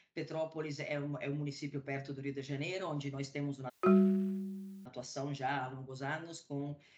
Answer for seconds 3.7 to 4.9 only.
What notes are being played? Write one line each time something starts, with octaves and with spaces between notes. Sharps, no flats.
G3 F#4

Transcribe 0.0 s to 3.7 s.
Petrópolis é um, é um município perto do Rio de Janeiro, onde nós temos uma